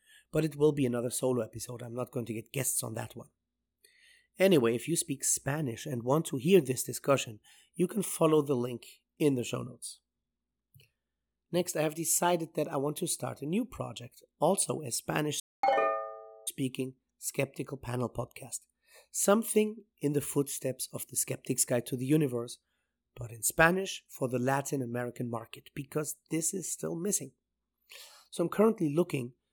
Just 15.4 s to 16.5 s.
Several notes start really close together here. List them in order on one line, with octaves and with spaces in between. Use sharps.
G5 C#5 E5 A4